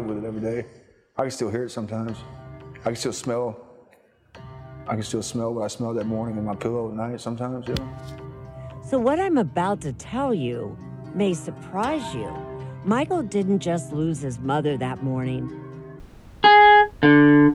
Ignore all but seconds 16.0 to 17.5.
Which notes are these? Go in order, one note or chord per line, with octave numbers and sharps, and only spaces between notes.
G#4
D3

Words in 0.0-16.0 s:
with it every day. I can still hear it sometimes. I can still smell. I can still smell what I smelled that morning in my pillow at night sometimes, you know. So, what I'm about to tell you may surprise you. Michael didn't just lose his mother that morning.